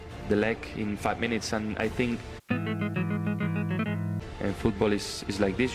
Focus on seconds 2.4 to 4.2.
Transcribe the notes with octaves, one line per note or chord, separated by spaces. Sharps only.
G#2 E3 B3
A3
G#3
G#2 E3 F#3
G#3
G#3
G#2 E3 G#3
G#3
F#3
A3
G#2 E3 G#3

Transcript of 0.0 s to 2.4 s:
the leg in five minutes, and I think